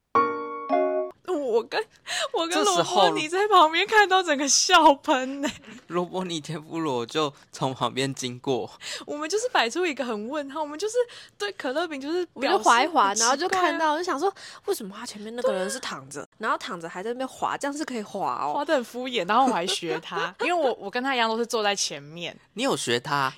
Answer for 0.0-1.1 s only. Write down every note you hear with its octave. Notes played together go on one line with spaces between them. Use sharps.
D4 A#4 C#6
C#4 F#4 D#5 F5